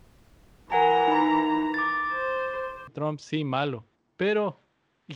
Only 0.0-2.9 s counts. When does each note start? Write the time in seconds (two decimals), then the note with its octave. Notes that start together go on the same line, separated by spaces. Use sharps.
0.72 E3 A#4 F#5 G#5 A#5
1.08 D#4 B5
1.74 D6 A6
2.12 C5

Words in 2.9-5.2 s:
Trump, sí, malo, pero ¿y